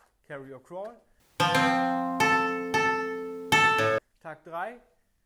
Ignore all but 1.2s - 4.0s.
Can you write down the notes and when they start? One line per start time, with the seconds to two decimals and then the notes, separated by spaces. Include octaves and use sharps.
1.40 F3
1.55 C4
2.20 A4
2.74 A4
3.52 A4
3.78 A2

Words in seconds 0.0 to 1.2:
Carry or Crawl.